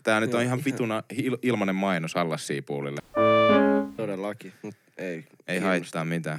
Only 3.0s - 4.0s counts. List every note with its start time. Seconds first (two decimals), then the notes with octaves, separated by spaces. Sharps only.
3.16 A2 D5
3.49 G#3 C#4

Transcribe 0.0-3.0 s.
Tää nyt on ihan vituna il, ilmanen mainos Allas Siipuulille.